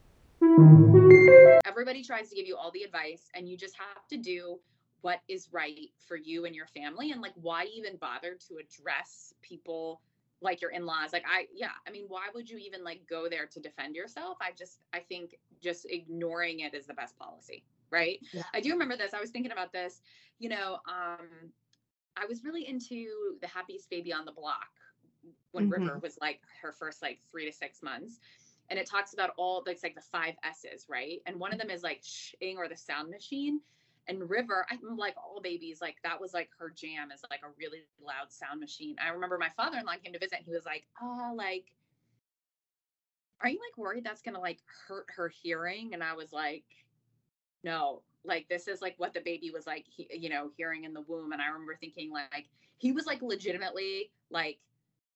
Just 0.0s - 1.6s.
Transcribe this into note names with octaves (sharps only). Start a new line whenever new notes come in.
E4
D#3
A2
F#4
C7
C5
E5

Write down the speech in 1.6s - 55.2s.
Everybody tries to give you all the advice and you just have to do what is right for you and your family and like why even bother to address people like your in-laws? Like i yeah i mean why would you even like go there to defend yourself? I just i think just ignoring it is the best policy right? Yeah. i do remember this i was thinking about this you know um i was really into the happiest baby on the block when river was like her first like three to six months and it talks about all it's like the five s's right? And one of them is like shing or the sound machine and River, I'm like all babies, like that was like her jam is like a really loud sound machine. I remember my father-in-law came to visit and he was like, oh, like, are you like worried that's gonna like hurt her hearing? And I was like, no, like this is like what the baby was like, he, you know, hearing in the womb. And I remember thinking like he was like legitimately like